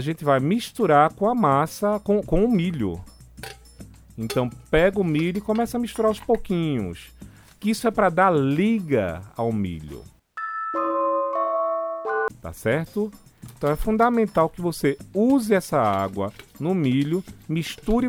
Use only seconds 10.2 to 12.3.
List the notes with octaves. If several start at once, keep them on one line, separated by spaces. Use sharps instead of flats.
E6 A6
E4 C#5 C6 D#6
E5 C#6
A4 G5 C6 D6 F#6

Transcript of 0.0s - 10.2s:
gente vai misturar com a massa, com, com o milho. Então pega o milho e começa a misturar aos pouquinhos. Que isso é para dar liga ao milho,